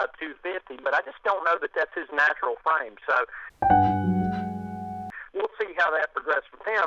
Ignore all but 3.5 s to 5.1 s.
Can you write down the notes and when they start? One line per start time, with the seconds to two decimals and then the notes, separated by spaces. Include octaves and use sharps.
3.62 G5
3.70 G2 F#5 G#5
3.87 G2
4.04 F#3
4.19 G#3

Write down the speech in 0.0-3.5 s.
250. But I just don't know that that's his natural frame. So